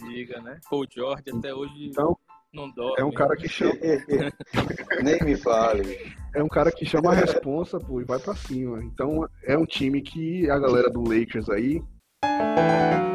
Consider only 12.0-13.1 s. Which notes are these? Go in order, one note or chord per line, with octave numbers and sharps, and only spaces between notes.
D4 G#5
A3
E3 G5
G5
D4
F#5
F#3 F5